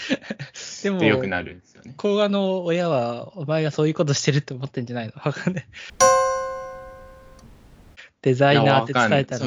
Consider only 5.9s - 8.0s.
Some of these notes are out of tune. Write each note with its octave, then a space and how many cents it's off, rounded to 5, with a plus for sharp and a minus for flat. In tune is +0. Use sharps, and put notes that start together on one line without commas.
C5 +10 F#5 +0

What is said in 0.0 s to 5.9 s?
でもってよくなるんですよね。工画の親は、お前がそういうことしてるって思ってんじゃないの？わかんない。